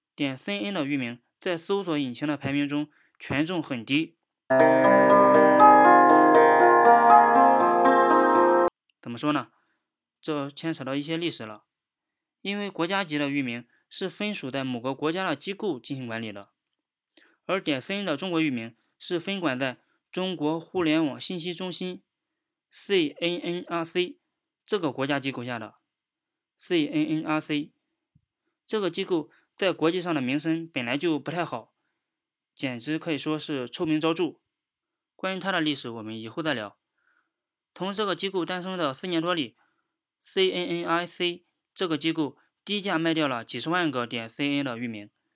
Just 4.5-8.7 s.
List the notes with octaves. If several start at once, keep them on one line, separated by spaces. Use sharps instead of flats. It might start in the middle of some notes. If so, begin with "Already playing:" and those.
Already playing: C3 G3
D#3
G3
G3
D#3
G#4
F4
D#3
D#3
F4
A#3
G#4
C4
F3
C4
D#4
F3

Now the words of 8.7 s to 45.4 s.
怎么说呢？这牵扯到一些历史了。因为国家级的域名是分属在某个国家的机构进行管理的，而点 cn 的中国域名是分管在 中国互联网信息中心 （CNNRC） 这个国家机构下的 CNNRC 这个机构。在国际上的名声本来就不太好，简直可以说是臭名昭著。关于它的历史，我们以后再聊。从这个机构诞生的四年多里，CNNIC 这个机构低价卖掉了几十万个点 CN 的域名，